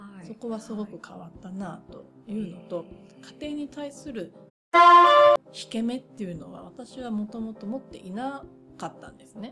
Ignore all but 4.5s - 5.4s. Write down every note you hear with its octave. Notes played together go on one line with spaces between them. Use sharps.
F4
D5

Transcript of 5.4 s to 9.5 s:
引け目っていうのは私はもともと持っていなかったんですね。